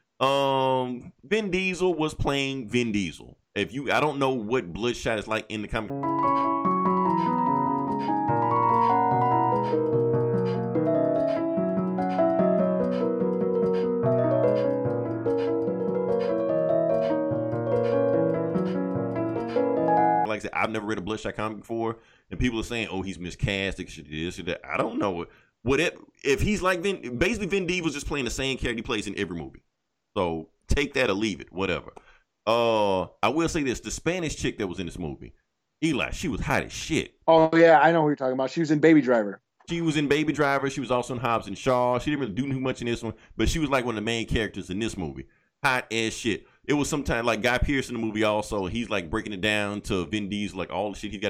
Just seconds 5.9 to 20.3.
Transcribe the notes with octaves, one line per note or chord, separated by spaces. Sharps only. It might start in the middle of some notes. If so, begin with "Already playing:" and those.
Already playing: C#3 C#4
E4 B5
B5
C#4 C#6
E4
F#3 C#6
F#3 B5
B5
E3 A#5
B3 B5
A#5
C#3 B5
C#3
G#3 A#5
D#4 G#5
A#2 A#5
B5
A#2 C#6
B5
A#5
A#3 B5
A#5
C#4 F#5
B2 F#5
B5
E4 A#5
G#3 B4
D#4 A#4
B2 A#4
B2
F#3
A#3
D#3 B4
E5
C#4 D#5
C#4 E5
E4
F#3
F#3
C#4 F#5
E4 E5
F#3 D#5
F#3 C#5
B3 B4
E4 A#4
F#3 B4
F#3 A#4
A#4
F#3
B3
B2 E5
D#5
D#4
C#5
G#3 B4
C#4
A#2
E4
C#4 A#4
E4
F#3 B4
A#4
F#3
B4
A#3 C#5
E4 C#5
C#5
E3 D#5
E3 E5
A#3 C#5
D#4
A#2
A#2
C#5
A#3 B4
C#4 C#5
E3 B4
E4
F#3
C#4
A#2
E4
A#3 A#4
C#4 B4
E3 D#5
G#5
E4 F#5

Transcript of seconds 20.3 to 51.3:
Like I said, I've never read a Bloodshot comic before, and people are saying, "Oh, he's miscast." This or that. I don't know. What if, if he's like Vin? Basically, Vin Diesel's just playing the same character he plays in every movie. So take that or leave it, whatever. Uh, I will say this: the Spanish chick that was in this movie, Eli, she was hot as shit. Oh yeah, I know who you're talking about. She was in Baby Driver. She was in Baby Driver. She was also in Hobbs and Shaw. She didn't really do too much in this one, but she was like one of the main characters in this movie. Hot as shit. It was sometimes like Guy Pearce in the movie also. He's like breaking it down to Vin Diesel, like all the shit he got.